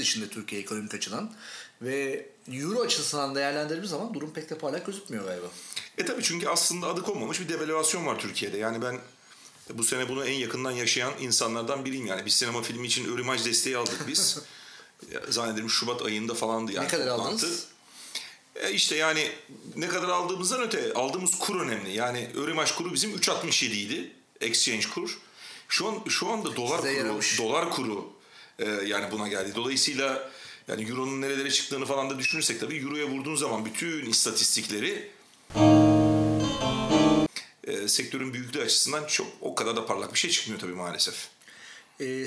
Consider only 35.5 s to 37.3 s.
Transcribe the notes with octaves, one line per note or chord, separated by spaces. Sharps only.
A2 D#3 A#3 D#4
C#4 C5
C3 A3 C5
D#3 A3 D4 E4 G4 B4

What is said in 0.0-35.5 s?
içinde Türkiye ekonomik açıdan ve euro açısından değerlendirdiğimiz zaman durum pek de parlak gözükmüyor galiba. E tabii çünkü aslında adı konmamış bir devalüasyon var Türkiye'de. Yani ben bu sene bunu en yakından yaşayan insanlardan biriyim yani. Bir sinema filmi için Örümaj desteği aldık biz. Zannederim Şubat ayında falandı yani. Ne kadar toplantı. aldınız? E işte yani ne kadar aldığımızdan öte aldığımız kur önemli. Yani Örümaj kuru bizim 3.67 idi. Exchange kur. Şu an şu anda dolar Size kuru, yaramış. dolar kuru e, yani buna geldi. Dolayısıyla yani euronun nerelere çıktığını falan da düşünürsek tabii euroya vurduğun zaman bütün istatistikleri